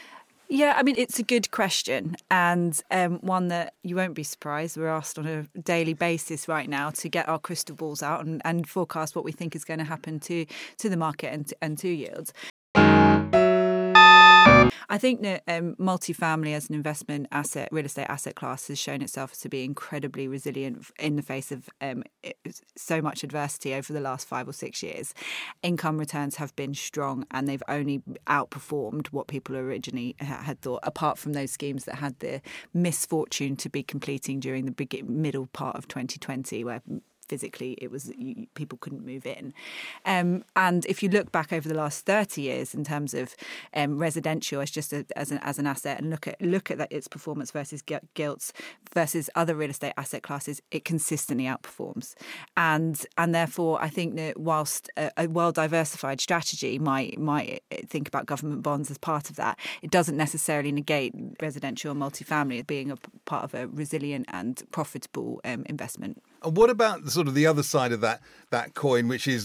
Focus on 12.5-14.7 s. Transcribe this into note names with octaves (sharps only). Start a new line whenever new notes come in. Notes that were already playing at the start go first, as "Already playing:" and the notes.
F#2 D#3 G#3
F#3 E5
A5 D#6
D2 B2 D5